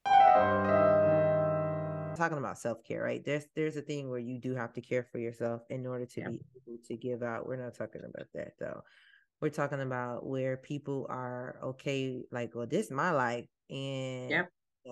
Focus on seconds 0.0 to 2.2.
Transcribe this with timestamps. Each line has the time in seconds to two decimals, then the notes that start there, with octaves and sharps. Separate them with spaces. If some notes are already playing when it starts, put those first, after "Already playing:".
0.06 G5
0.13 F#5
0.20 E5
0.28 D#5
0.35 G2 C5
0.65 D#5
0.69 D#3 E5
1.03 D#3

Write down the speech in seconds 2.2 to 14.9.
talking about self-care right there's there's a thing where you do have to care for yourself in order to Yeah. be able to give out we're not talking about that though we're talking about where people are okay like well this is my life and Yep. you